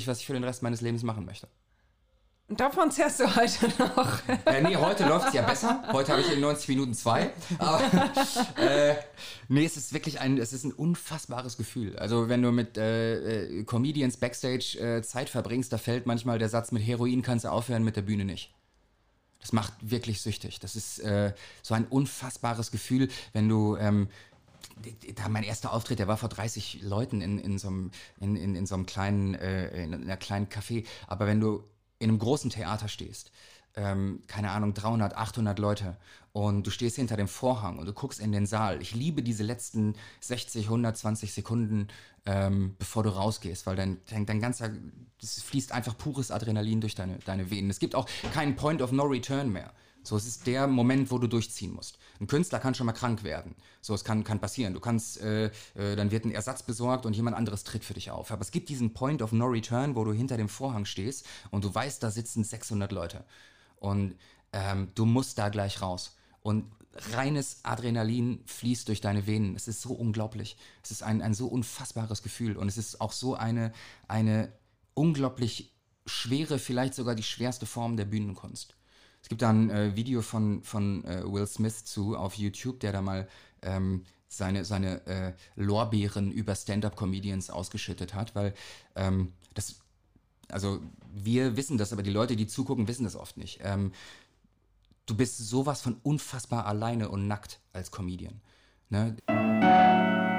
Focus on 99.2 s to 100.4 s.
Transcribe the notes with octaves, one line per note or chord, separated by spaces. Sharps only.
A2 E5
F#3 F#5
E5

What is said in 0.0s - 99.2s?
ich, was ich für den Rest meines Lebens machen möchte. Davon zehrst du heute noch. Äh, nee, heute läuft's ja besser. Heute habe ich in 90 Minuten zwei. Aber äh, nee, es ist wirklich ein, es ist ein unfassbares Gefühl. Also wenn du mit äh, äh, Comedians Backstage äh, Zeit verbringst, da fällt manchmal der Satz, mit Heroin kannst du aufhören, mit der Bühne nicht. Das macht wirklich süchtig. Das ist äh, so ein unfassbares Gefühl, wenn du ähm, da mein erster Auftritt, der war vor 30 Leuten in, in, so, einem, in, in, in so einem kleinen, äh, in einer kleinen Café. Aber wenn du in einem großen Theater stehst, ähm, keine Ahnung, 300, 800 Leute und du stehst hinter dem Vorhang und du guckst in den Saal. Ich liebe diese letzten 60, 120 Sekunden, ähm, bevor du rausgehst, weil dein, dein, dein ganzer, es fließt einfach pures Adrenalin durch deine, deine Venen. Es gibt auch keinen Point of No Return mehr. So, es ist der Moment, wo du durchziehen musst. Ein Künstler kann schon mal krank werden. So, es kann, kann passieren. Du kannst, äh, äh, dann wird ein Ersatz besorgt und jemand anderes tritt für dich auf. Aber es gibt diesen Point of No Return, wo du hinter dem Vorhang stehst und du weißt, da sitzen 600 Leute. Und ähm, du musst da gleich raus. Und reines Adrenalin fließt durch deine Venen. Es ist so unglaublich. Es ist ein, ein so unfassbares Gefühl. Und es ist auch so eine, eine unglaublich schwere, vielleicht sogar die schwerste Form der Bühnenkunst. Es gibt da ein äh, Video von, von äh, Will Smith zu auf YouTube, der da mal ähm, seine, seine äh, Lorbeeren über Stand-up-Comedians ausgeschüttet hat, weil ähm, das, also wir wissen das, aber die Leute, die zugucken, wissen das oft nicht. Ähm, du bist sowas von unfassbar alleine und nackt als Comedian. Ne,